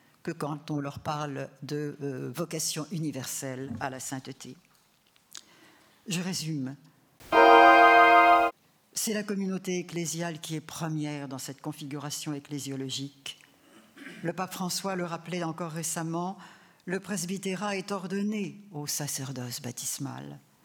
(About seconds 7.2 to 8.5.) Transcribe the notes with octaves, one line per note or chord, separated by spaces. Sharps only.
E4 A#4 C#5 F5 G5 C6 D#6